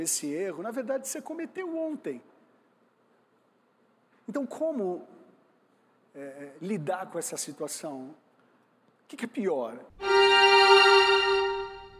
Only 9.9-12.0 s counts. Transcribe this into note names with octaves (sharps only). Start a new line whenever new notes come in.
G4 A#5 F6